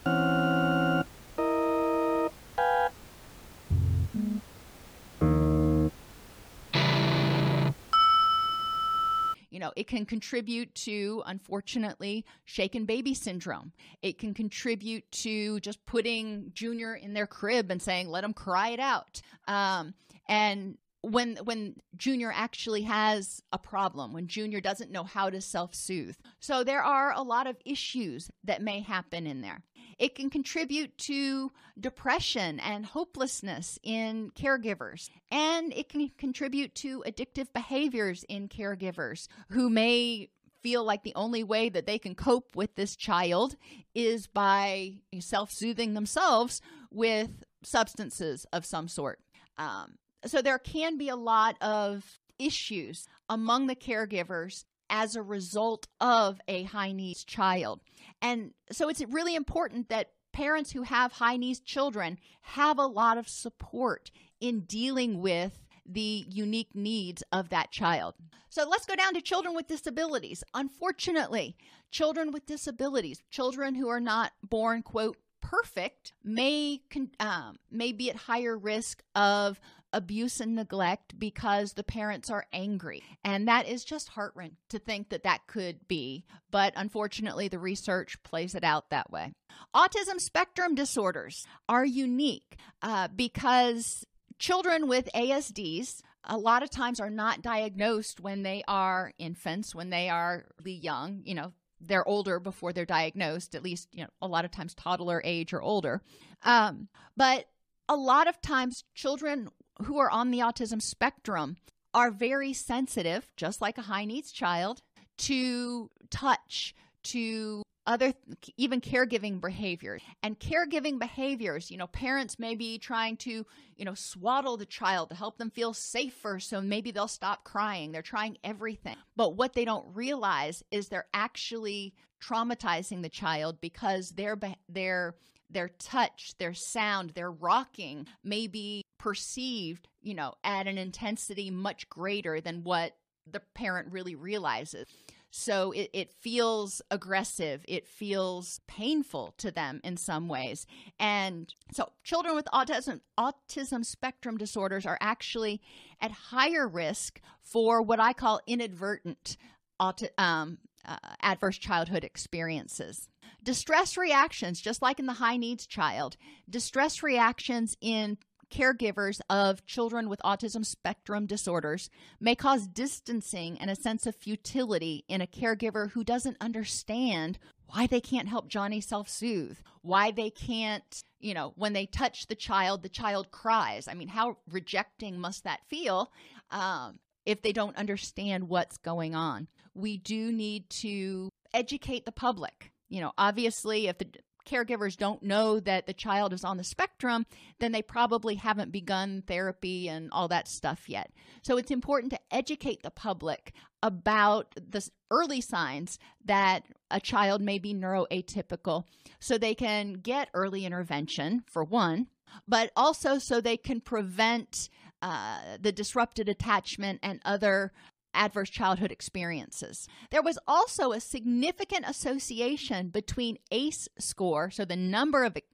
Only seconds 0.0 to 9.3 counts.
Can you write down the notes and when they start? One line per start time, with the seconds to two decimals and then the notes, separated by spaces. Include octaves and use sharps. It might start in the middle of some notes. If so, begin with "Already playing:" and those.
0.06 E3 C4 C#4 F#5 F6
1.38 E4 A#4 D#5
2.58 B4 F5 G5 G#5
3.70 A1 F2 A2 C3
4.14 G#3 A#3
5.21 D#2
6.75 C#3 E3 G3 E4
7.93 E6